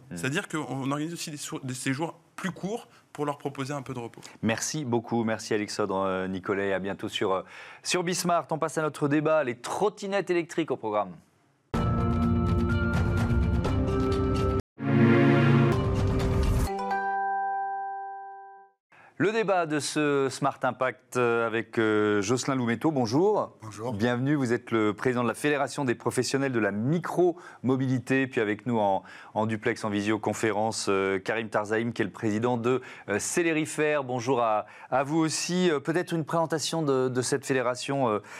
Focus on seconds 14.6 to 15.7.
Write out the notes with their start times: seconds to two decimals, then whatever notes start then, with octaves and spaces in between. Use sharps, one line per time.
14.76 A2 C#3 A#3 C#4 F4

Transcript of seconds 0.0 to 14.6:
Mmh. C'est-à-dire qu'on organise aussi des, séjours plus courts pour leur proposer un peu de repos. Merci beaucoup, merci Alexandre euh, Nicolet, à bientôt sur, euh, sur Bismart. On passe à notre débat, les trottinettes électriques au programme.